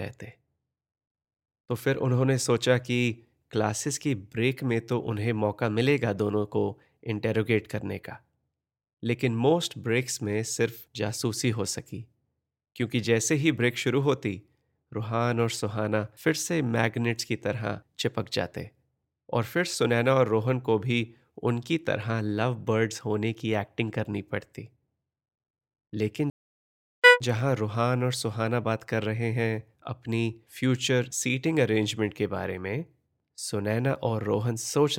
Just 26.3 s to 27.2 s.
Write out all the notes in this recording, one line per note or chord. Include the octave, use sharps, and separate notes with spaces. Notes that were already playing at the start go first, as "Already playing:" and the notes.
B4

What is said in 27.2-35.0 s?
जहाँ रूहान और सुहाना बात कर रहे हैं अपनी फ्यूचर सीटिंग अरेंजमेंट के बारे में सुनैना और रोहन सोच